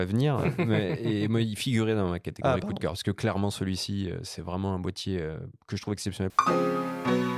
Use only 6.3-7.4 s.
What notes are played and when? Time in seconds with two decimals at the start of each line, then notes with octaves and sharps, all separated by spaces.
6.39 D6
6.46 C#3 F3 G#3 C4 D#6
7.05 B2 F#3 B3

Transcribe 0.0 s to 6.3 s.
venir, et moi, il figurait dans ma catégorie ah, coup de cœur, parce que clairement, celui-ci, euh, c'est vraiment un boîtier euh, que je trouve exceptionnel.